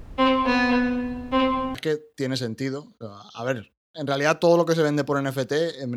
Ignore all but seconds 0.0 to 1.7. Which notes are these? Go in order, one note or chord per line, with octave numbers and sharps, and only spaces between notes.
C4
B3
C4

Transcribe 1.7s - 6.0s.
es que tiene sentido. A ver, en realidad todo lo que se vende por NFT,